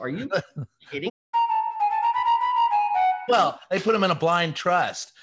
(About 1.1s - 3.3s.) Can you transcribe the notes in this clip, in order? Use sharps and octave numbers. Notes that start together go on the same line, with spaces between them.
A#5
A5
G#5
A5
A#5
B5
A#5
B5
A#5
G#5
F#5